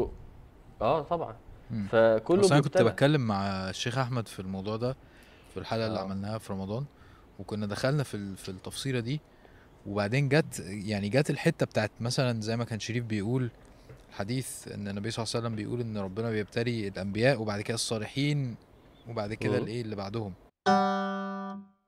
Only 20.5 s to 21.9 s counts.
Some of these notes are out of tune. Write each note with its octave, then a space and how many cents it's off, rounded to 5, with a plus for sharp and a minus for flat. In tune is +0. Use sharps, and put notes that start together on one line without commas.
G3 +0 F#5 +10